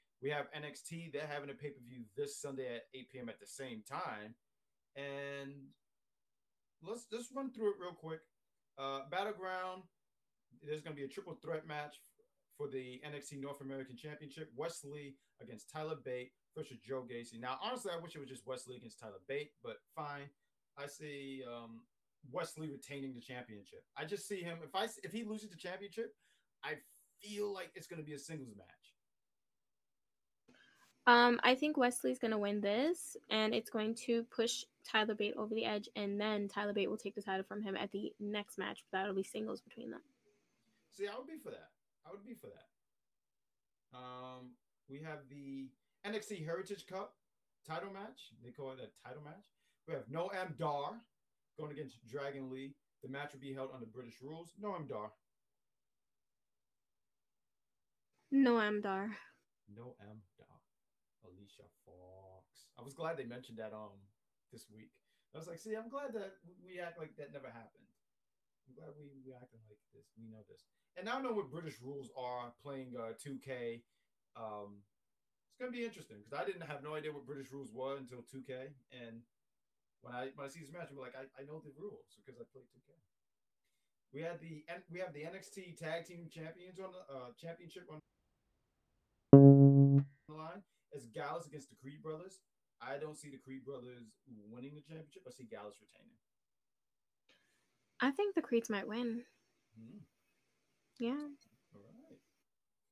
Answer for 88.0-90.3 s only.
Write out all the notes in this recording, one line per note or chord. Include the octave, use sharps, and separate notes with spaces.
C#3